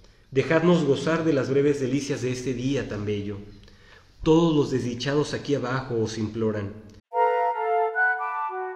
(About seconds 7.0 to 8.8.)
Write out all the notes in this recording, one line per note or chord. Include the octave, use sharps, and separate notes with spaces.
A4 B4 F5 A#5
A4 F5
F#5 B5 F#6
A5 B5 D6
F#4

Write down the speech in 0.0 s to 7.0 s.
Dejadnos gozar de las breves delicias de este día tan bello. Todos los desdichados aquí abajo os imploran.